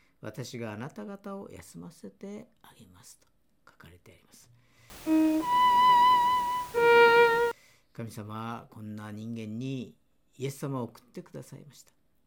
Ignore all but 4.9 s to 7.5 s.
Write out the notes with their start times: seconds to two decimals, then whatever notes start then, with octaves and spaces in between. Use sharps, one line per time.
5.06 D#4
5.45 B5
6.78 A#4